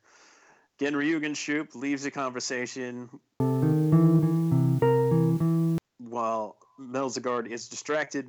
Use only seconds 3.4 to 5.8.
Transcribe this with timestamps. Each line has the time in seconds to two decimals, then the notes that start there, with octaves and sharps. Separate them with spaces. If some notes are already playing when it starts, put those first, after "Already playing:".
Already playing: C3 A4
3.63 D#3
3.92 E3
4.23 E3
4.52 C3
4.82 C3 A#4
5.11 E3
5.40 E3